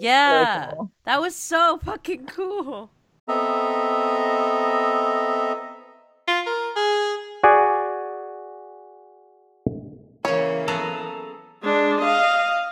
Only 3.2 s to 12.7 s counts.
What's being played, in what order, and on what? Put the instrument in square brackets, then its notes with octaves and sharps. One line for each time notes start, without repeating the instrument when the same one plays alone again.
[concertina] B3 C4 A4 D#5 E5 A#5
[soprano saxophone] F4
A#4
G#4
[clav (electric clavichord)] F#4 G#4 D5 G#5
[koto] C#3 C#4 [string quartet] E3 A#3 [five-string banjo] C#5
[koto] F#3 B3 G#4 [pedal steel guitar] A4 A5 A#5
[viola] G#3 D4
D#5 F5